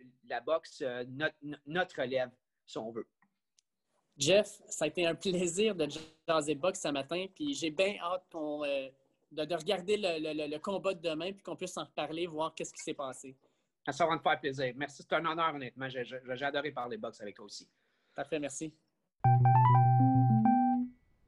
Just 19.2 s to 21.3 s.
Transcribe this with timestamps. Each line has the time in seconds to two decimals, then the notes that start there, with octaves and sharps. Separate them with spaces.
19.24 B2 G5
19.40 B2
19.45 G5
19.54 B2 A5
19.65 B5
19.70 B2 G5
19.85 B2
20.00 C4
20.15 B2
20.30 A3
20.45 B3 G5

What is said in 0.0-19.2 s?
la boxe, euh, notre, notre, relève, si on veut. Jeff, ça a été un plaisir de jaser boxe ce matin, puis j'ai bien hâte de, regarder le, combat de demain, puis qu'on puisse en reparler, voir qu'est-ce qui s'est passé. Ça va me faire plaisir. Merci, c'est un honneur, honnêtement. J'ai adoré parler boxe avec toi aussi. Parfait, merci.